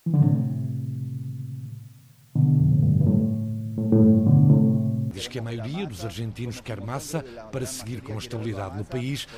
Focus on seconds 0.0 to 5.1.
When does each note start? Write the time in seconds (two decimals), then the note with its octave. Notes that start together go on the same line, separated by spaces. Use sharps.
0.06 E3
0.14 D3
0.22 A2 C3
2.35 B2 D3
2.60 F2
2.72 A2
2.83 G2
3.01 G2
3.07 A2
3.78 A2
3.92 A2
4.01 G2
4.26 B2 D3
4.50 A2 C3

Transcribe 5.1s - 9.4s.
Diz que a maioria dos argentinos quer massa para seguir com a estabilidade no país.